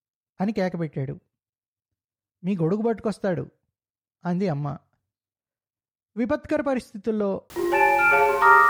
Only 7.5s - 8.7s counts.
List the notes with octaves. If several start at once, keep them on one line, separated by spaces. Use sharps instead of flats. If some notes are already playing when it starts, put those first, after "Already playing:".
F4 G4
C#5 G#5 A5 A6 D7 E7
F6 D7 E7
G#4 C#5 F5 A5
G4
A#5 D6 D#6 F6 A#6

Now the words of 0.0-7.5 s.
అని కేకబెట్టాడు మీ గొడుగు పట్టుకొస్తాడు అంది అమ్మ. విపత్కర పరిస్థితుల్లో